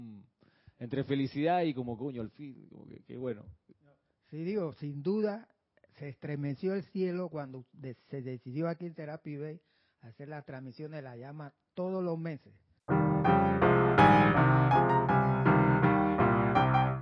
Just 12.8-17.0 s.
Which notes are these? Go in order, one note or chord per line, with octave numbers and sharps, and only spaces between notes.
F1 D#2 D#3 G3
F2 C#3 G3 G5
C2 C3 F3 G#3
A#1 G#2 D#3 G3 G#5
C2 C3 D#3
C#2 C3 F3 G#3 G#5
A#5
C#2 C3 G3 G#5
C#2 C3 D#3 G3
D#2 D#3 G3
C2 A#2 G3
C2 C3 G3 G5
G5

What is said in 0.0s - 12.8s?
entre felicidad y como coño al fin, como que, bueno. Sí, digo, sin duda se estremeció el cielo cuando se decidió aquí en Therapy Bay hacer la transmisión de la llama todos los meses.